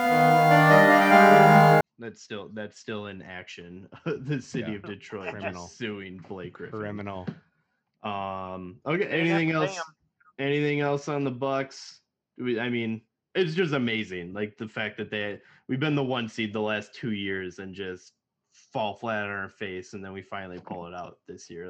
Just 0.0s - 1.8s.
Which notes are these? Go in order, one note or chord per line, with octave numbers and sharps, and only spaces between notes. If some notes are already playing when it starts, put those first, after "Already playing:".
Already playing: B3 F5
D#3
D#3
D4 D5
G3 D#5
G3 F5
G5
G#3 F5
D#3
G#3